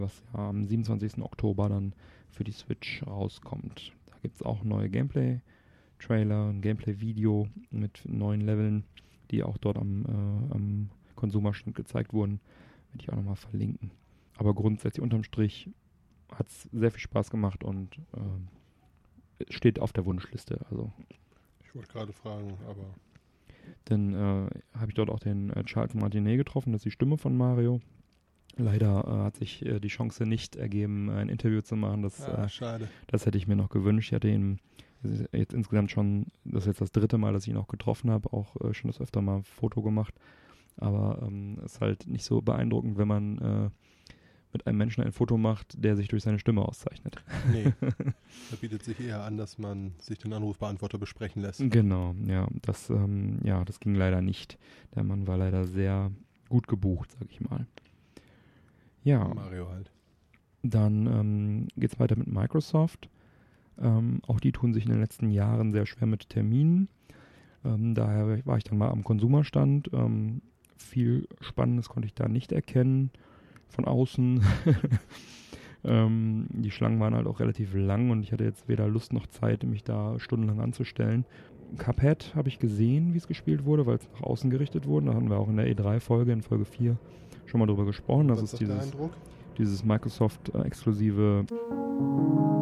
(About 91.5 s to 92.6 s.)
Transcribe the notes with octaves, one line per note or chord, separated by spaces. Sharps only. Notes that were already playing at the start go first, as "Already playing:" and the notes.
Already playing: A#3
C#4
C#3
D#3
G#3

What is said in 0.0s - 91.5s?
was ja am 27. Oktober dann für die Switch rauskommt. Da gibt es auch neue Gameplay-Trailer, ein Gameplay-Video mit neuen Leveln, die auch dort am, äh, am Konsumerstand gezeigt wurden. Werde ich auch nochmal verlinken. Aber grundsätzlich unterm Strich hat es sehr viel Spaß gemacht und äh, steht auf der Wunschliste. Also ich wollte gerade fragen, aber dann äh, habe ich dort auch den äh, Charles Martinet getroffen, das ist die Stimme von Mario. Leider äh, hat sich äh, die Chance nicht ergeben, ein Interview zu machen. Das, ah, schade. das hätte ich mir noch gewünscht. Ich hatte ihn jetzt insgesamt schon, das ist jetzt das dritte Mal, dass ich ihn auch getroffen habe, auch äh, schon das öfter mal ein Foto gemacht. Aber ähm, ist halt nicht so beeindruckend, wenn man äh, mit einem Menschen ein Foto macht, der sich durch seine Stimme auszeichnet. Nee. Da bietet sich eher an, dass man sich den Anrufbeantworter besprechen lässt. Genau, ja. Das, ähm, ja, das ging leider nicht. Der Mann war leider sehr gut gebucht, sag ich mal. Ja. Mario halt. Dann ähm, geht's weiter mit Microsoft. Ähm, auch die tun sich in den letzten Jahren sehr schwer mit Terminen. Ähm, daher war ich dann mal am Konsumerstand. Ähm, viel Spannendes konnte ich da nicht erkennen von außen. ähm, die Schlangen waren halt auch relativ lang und ich hatte jetzt weder Lust noch Zeit, mich da stundenlang anzustellen. Cuphead habe ich gesehen, wie es gespielt wurde, weil es nach außen gerichtet wurde. Da hatten wir auch in der E3-Folge, in Folge 4, schon mal drüber gesprochen. Das ist dieses, dieses Microsoft-exklusive